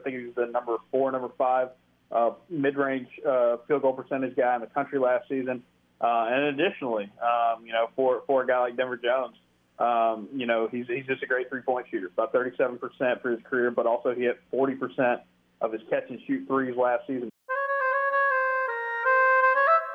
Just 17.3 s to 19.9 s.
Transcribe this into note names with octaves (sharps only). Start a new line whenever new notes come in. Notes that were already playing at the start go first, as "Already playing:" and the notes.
C5
C#5
C#5
C5
C#5
C#5
C5
A#4
C5
C5
C#5
E5